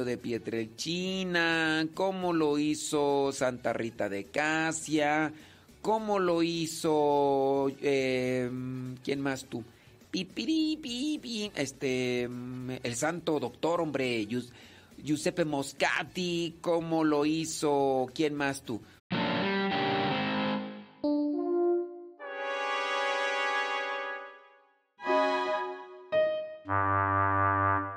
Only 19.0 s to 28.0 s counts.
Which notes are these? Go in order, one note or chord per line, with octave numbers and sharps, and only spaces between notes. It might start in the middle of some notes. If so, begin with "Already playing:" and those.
F3 F#3 A#3 C#4 D4
G3
C#3 G3 A#3 C#4 D4 G4
G#3 C4
D4
F4
C#4 D4 G4 G#4 B4 C#5
C#4 F#4 D#5 G#5 B5
D#5
G2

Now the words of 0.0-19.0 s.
de Pietrelcina, como lo hizo Santa Rita de Casia, como lo hizo... eh, ¿Quién más tú? Pipiri, pipi, este, el santo doctor, hombre, Gius- Giuseppe Moscati, como lo hizo, ¿quién más tú?